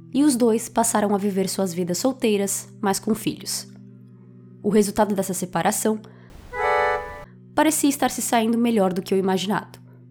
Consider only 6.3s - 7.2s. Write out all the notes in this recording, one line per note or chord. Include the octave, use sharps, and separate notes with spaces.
G#4 A4 B4 D5 F#5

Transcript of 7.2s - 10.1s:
parecia estar se saindo melhor do que o imaginado.